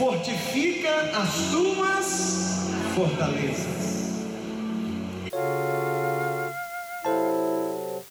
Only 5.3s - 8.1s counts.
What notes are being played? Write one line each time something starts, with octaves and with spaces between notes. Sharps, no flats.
C#3 F4 F#4 A4 C#5 F5
C3 F#3 E4 A4 C5 A5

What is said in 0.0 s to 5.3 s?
Fortifica as tuas fortalezas.